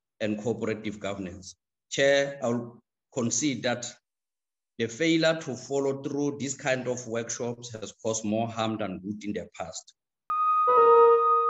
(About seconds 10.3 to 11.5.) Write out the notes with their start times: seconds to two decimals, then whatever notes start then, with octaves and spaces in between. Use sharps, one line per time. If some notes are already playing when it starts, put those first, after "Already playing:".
Already playing: D#6
10.67 B4
10.77 A#4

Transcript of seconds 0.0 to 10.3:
and cooperative governance. Chair, I'll concede that the failure to follow through this kind of workshops has caused more harm than good in the past.